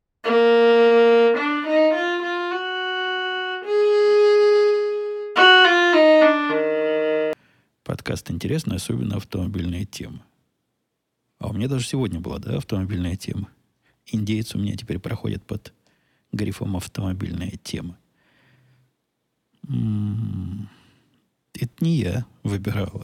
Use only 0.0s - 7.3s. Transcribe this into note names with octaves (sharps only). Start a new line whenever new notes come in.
A#3
D4
D#4
F4
F4
F#4
G#4
F#4
F4
D#4
D4
D#3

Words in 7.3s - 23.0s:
Подкаст интересный, особенно автомобильная тема. А у меня даже сегодня была, да, автомобильная тема. Индейцы у меня теперь проходят под грифом автомобильная тема. М-м-м. Это не я выбирал.